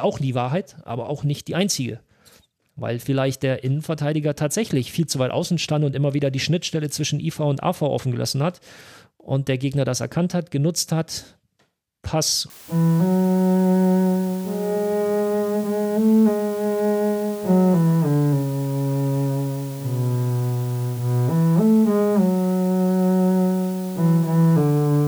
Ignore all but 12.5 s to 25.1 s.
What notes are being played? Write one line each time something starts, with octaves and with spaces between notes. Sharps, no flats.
E3
F#3
G#3
G#3
A3
G#3
F#3
E3
D3
C#3
B2
B2
E3
A3
G#3
F#3
E3
E3
D3